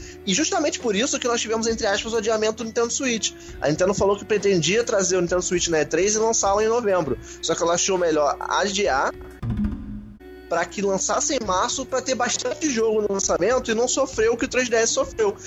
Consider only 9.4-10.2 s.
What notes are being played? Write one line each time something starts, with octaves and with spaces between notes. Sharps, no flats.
A#2
G3
G#3
D4
C4